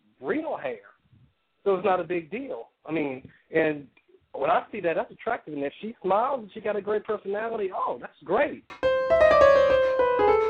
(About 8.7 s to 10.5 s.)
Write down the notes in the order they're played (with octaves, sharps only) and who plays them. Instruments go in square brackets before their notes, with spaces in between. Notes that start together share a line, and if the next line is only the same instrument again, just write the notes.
[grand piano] C5
E5
D#5
D5
C#5
C5
C5
B4
G#4
A4